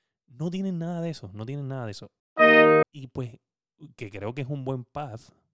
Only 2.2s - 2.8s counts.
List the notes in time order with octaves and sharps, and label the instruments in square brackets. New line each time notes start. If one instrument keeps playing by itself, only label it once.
[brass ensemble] D#2 D#3 A#3 D#4 D#5